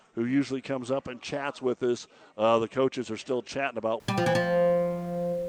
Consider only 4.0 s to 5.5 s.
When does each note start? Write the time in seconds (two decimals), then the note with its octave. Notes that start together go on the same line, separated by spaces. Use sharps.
4.08 G3
4.18 F3
4.26 E3
4.35 F3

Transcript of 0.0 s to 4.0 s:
who usually comes up and chats with us, uh, the coaches are still chatting about